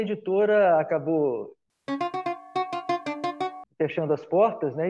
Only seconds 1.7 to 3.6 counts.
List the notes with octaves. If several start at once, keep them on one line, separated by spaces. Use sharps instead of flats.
C#4
F4
F#4
F4
F#4
F4
F4
D4
F4
F#4